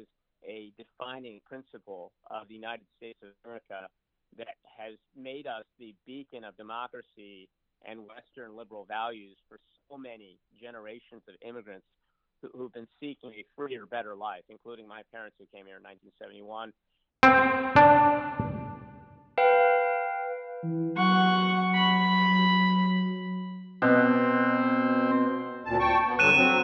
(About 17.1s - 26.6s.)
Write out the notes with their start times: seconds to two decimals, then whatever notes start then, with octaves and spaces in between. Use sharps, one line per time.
17.23 C4
17.76 D4
19.38 B4 F5 G5
20.63 E3
20.97 F#3 F#5 C#6
21.75 B5
23.82 B2 C4
25.65 D2 A#2 A5
25.80 G5 A5 C#6
26.07 B3
26.19 G2 D3 F#3 F#6 D#7 E7
26.37 F#3 C4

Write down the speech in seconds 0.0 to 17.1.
is a defining principle of the United States of America that has made us the beacon of democracy and Western liberal values for so many generations of immigrants who, have been seeking a freer, better life, including my parents who came here in 1971.